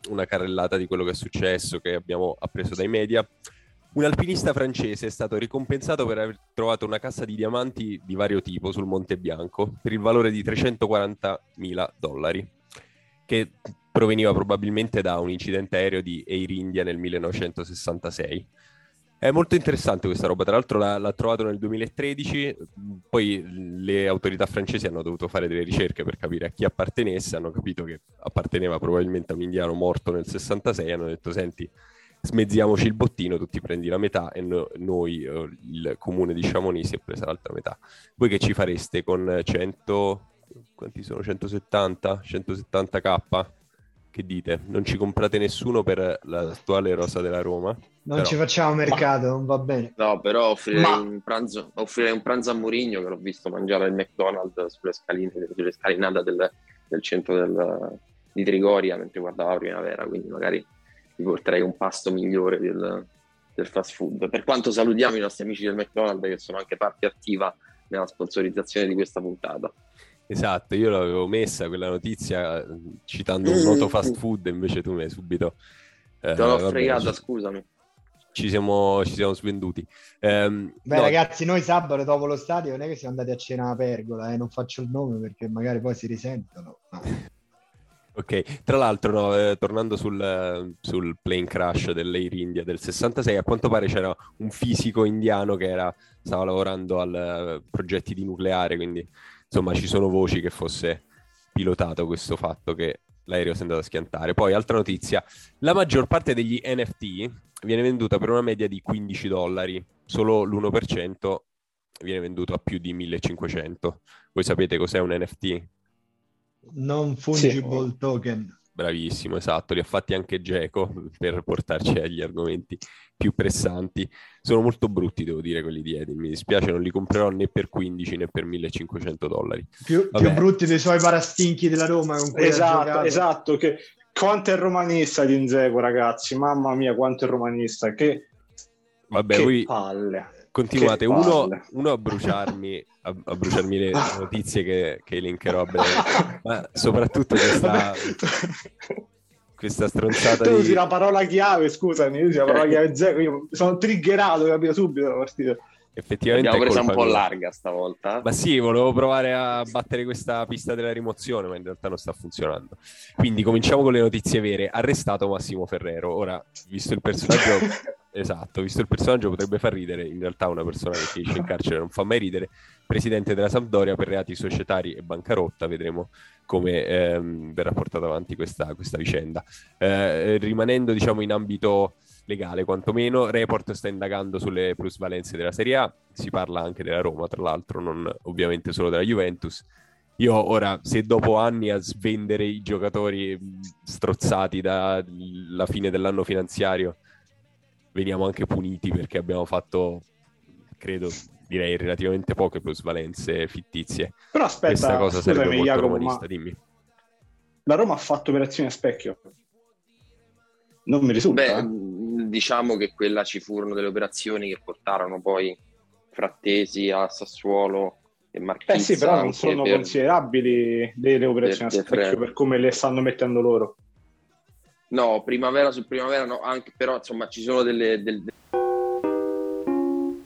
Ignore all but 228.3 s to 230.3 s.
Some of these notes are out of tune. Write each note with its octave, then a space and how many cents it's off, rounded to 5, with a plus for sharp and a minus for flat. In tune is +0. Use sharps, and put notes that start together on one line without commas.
F#4 -25 B4 +20 G5 -5
D#4 +0 G4 +0 B4 +0
C#4 +0 F4 +0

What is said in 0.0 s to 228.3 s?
una carrellata di quello che è successo, che abbiamo appreso dai media. Un alpinista francese è stato ricompensato per aver trovato una cassa di diamanti di vario tipo sul Monte Bianco per il valore di 340.000 dollari, che proveniva probabilmente da un incidente aereo di Air India nel 1966. È molto interessante questa roba, tra l'altro l'ha, l'ha trovato nel 2013, poi le autorità francesi hanno dovuto fare delle ricerche per capire a chi appartenesse, hanno capito che apparteneva probabilmente a un indiano morto nel 66, hanno detto senti smezziamoci il bottino, tu ti prendi la metà e no, noi, eh, il comune di Chamonix, si è presa l'altra metà. Voi che ci fareste con 100, quanti sono? 170? 170k? Che dite? Non ci comprate nessuno per l'attuale rosa della Roma? Non Però- ci facciamo mercato, non va bene. No, però offrirei, Ma- un, pranzo, offrirei un pranzo a Mourinho che l'ho visto mangiare al McDonald's sulle, scaline, sulle scalinate del, del centro del- di Trigoria mentre guardava la primavera, quindi magari gli porterei un pasto migliore del, del fast food. Per quanto salutiamo i nostri amici del McDonald's che sono anche parte attiva nella sponsorizzazione di questa puntata. Esatto, io l'avevo messa quella notizia eh, citando un Mm. noto fast food, invece tu mi hai subito... eh, Te l'ho vabbè, fregata, scusami. Ci siamo, ci siamo svenduti. Ehm, Beh, no, ragazzi, noi sabato dopo lo stadio non è che siamo andati a cena a Pergola, eh, non faccio il nome perché magari poi si risentono. No. Ok, tra l'altro, no, eh, tornando sul, sul plane crash dell'Air India del 66, a quanto pare c'era un fisico indiano che era- stava lavorando al eh, progetti di nucleare, quindi insomma ci sono voci che fosse pilotato questo fatto che l'aereo si è andato a schiantare. Poi, altra notizia, la maggior parte degli NFT viene venduta per una media di 15 dollari, solo l'1% viene venduto a più di 1500. Voi sapete cos'è un NFT? Non fungible token. Bravissimo, esatto, li ha fatti anche Geco per portarci agli argomenti più pressanti. Sono molto brutti, devo dire, quelli di Edin. Mi dispiace, non li comprerò né per 15 né per 1500 dollari. Più, più brutti dei suoi parastinchi della Roma con cui Esatto, esatto. Che... Quanto è romanista di Inzego, ragazzi? Mamma mia, quanto è romanista. Che, Vabbè, che voi palle. continuate che uno, palle. uno a bruciarmi, a, a bruciarmi le notizie che, che breve, ma soprattutto questa, questa stronzata Tu usi di... la parola chiave, scusami, usi la parola chiave. Io sono triggerato, capito subito la partita. Effettivamente L'abbiamo è presa un po' mia. larga stavolta. Ma sì, volevo provare a battere questa pista della rimozione, ma in realtà non sta funzionando. Quindi cominciamo con le notizie vere. Arrestato Massimo Ferrero. Ora, visto il personaggio, esatto, visto il personaggio potrebbe far ridere, in realtà una persona che finisce in carcere non fa mai ridere. Presidente della Sampdoria per reati societari e bancarotta, vedremo come ehm, verrà portata avanti questa, questa vicenda. Eh, rimanendo, diciamo, in ambito legale, quantomeno, Report sta indagando sulle plusvalenze della Serie A, si parla anche della Roma, tra l'altro, non ovviamente solo della Juventus. Io ora, se dopo anni a svendere i giocatori mh, strozzati dalla fine dell'anno finanziario, veniamo anche puniti perché abbiamo fatto, credo, direi relativamente poche plusvalenze fittizie. Però aspetta, Questa cosa sarebbe scusami, molto Jacopo, romanista, ma dimmi. la Roma ha fatto operazione a specchio. Non mi risulta. Beh, eh. Diciamo che quella ci furono delle operazioni che portarono poi Frattesi a Sassuolo e Marchizza Eh sì, però non sono per- considerabili delle operazioni per a specchio per come le stanno mettendo loro. No, primavera su primavera no, anche, però insomma ci sono delle, del-